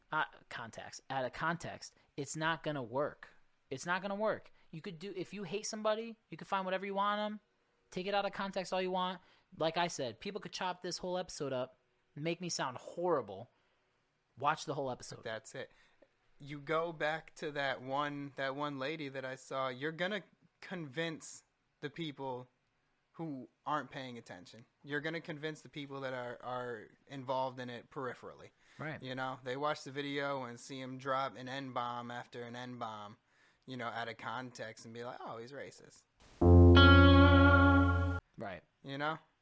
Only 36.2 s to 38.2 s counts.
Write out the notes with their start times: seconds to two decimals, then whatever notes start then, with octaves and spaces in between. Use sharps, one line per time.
36.41 F2
36.77 C#4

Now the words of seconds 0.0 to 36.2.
Uh, context out of context. It's not gonna work. It's not gonna work. You could do if you hate somebody, you could find whatever you want them. Take it out of context all you want. Like I said, people could chop this whole episode up, make me sound horrible. Watch the whole episode. That's it. You go back to that one that one lady that I saw. You're gonna convince the people who aren't paying attention. You're gonna convince the people that are are involved in it peripherally. Right. You know, they watch the video and see him drop an N bomb after an N bomb, you know, out of context and be like, "Oh, he's racist."